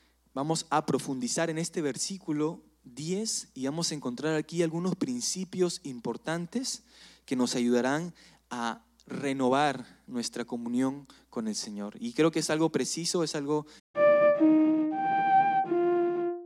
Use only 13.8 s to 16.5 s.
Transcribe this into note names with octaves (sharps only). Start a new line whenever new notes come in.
D5
D#4
G5
F4